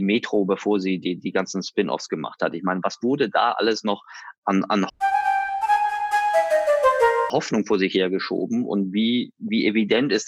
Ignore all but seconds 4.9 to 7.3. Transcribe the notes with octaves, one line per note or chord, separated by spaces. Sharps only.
G5
G#5
G5
A5
G#5
G#5
G#5
E5
D#5
D5
C5
A#4